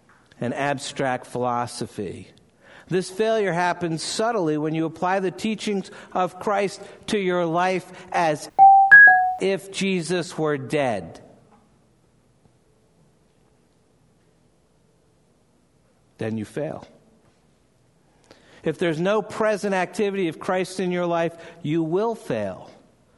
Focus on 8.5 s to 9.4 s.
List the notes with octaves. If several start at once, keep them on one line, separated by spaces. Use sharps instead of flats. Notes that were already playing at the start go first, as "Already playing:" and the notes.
G5
G#6
F#5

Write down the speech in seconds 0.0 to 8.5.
and abstract philosophy. This failure happens subtly when you apply the teachings of Christ to your life as